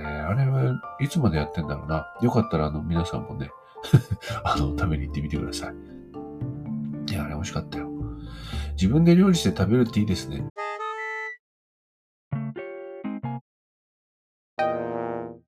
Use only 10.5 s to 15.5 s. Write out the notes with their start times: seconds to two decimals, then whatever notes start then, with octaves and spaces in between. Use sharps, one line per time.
10.57 G#4 D#5 A5
10.79 A4 D#6
10.98 B6
12.32 C#3 A3
12.56 F4 G4 C#5
13.04 G#3 C4 D#4
13.23 C3 A#3 G#5
14.59 E2 A#2 D#5 G5